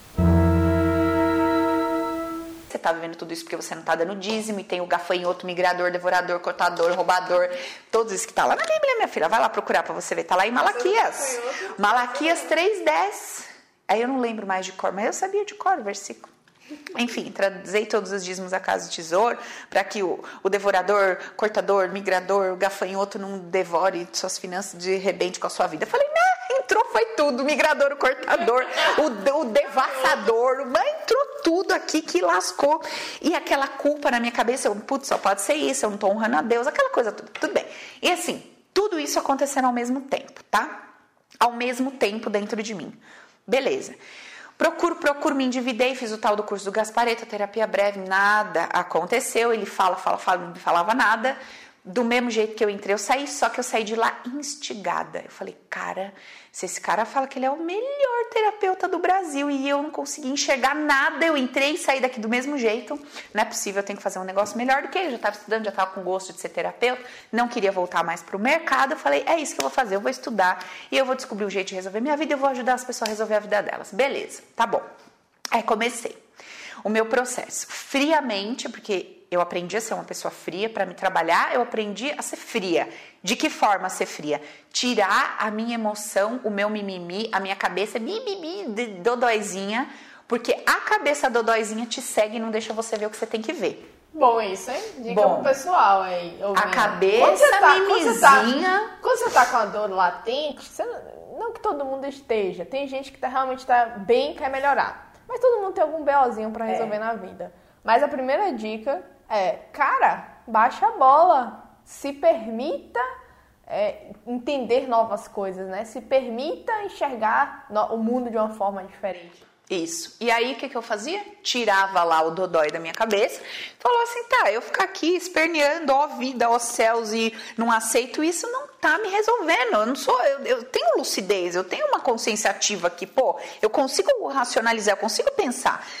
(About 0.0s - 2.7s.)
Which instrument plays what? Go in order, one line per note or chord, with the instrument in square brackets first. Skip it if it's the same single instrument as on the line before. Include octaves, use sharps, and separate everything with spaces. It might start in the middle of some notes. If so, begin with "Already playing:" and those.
[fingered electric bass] F2 E3 [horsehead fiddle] E4 [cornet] A#4 [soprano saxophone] E5